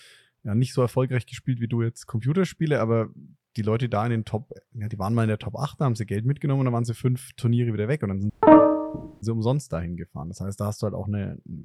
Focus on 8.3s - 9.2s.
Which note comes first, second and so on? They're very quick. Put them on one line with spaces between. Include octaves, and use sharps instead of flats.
A4 D#4 D5